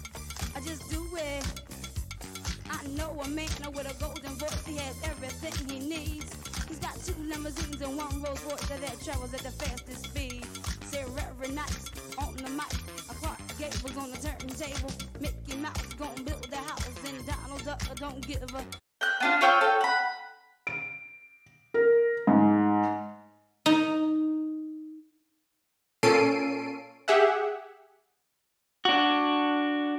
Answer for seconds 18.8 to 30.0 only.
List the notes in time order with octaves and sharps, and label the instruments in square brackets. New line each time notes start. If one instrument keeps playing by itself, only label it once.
[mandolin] G5 F#6
B3 D4 F4
F4 C#5 G5 E6
A4 G5
F#5 B5
[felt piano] D7
A#4
G#2
[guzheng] D#4
[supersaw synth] A#2 C#4 A4 C7 D7 D#7
G4 G#4 E5 F#5
[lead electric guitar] D4 F#4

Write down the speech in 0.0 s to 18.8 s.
I just do it. I know a man with a golden voice. He has everything he needs. He's got two limousines and one Rolls Royce that travels at the fastest speed. Say every night on the mic. A Clark Gable's on the turntable. Mickey Mouse gonna build the house and Donald Duck don't give a.